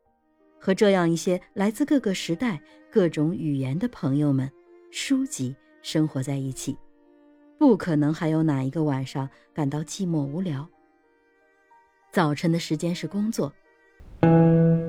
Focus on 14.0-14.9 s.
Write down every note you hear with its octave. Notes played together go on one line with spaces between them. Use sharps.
E3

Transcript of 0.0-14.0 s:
和这样一些来自各个时代、各种语言的朋友们，书籍生活在一起，不可能还有哪一个晚上感到寂寞无聊。早晨的时间是工作。